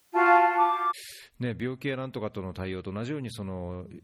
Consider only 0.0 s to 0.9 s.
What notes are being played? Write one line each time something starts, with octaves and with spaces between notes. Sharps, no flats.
F4 F#4 F5 A5
A5
D6